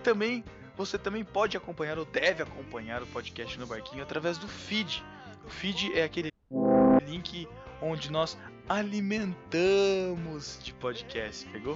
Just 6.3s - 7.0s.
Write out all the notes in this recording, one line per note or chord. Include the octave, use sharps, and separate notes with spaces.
C3 E3 G#3 C4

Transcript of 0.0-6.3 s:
também, você também pode acompanhar, ou deve acompanhar o podcast no Barquinho através do feed. O feed é aquele